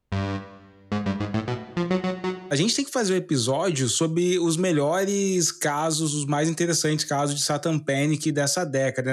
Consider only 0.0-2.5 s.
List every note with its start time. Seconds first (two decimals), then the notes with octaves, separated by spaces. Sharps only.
0.12 G2
0.92 G#2
1.06 G2
1.19 G#2
1.34 A2
1.48 B2
1.77 F3
1.90 F#3
2.04 F#3
2.24 F#3